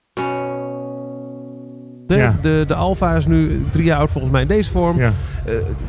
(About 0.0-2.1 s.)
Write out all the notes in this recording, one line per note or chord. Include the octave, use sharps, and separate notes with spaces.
B2 C#4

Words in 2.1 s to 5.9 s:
Hè? Ja. De, de Alfa is nu drie jaar oud volgens mij in deze vorm. Ja.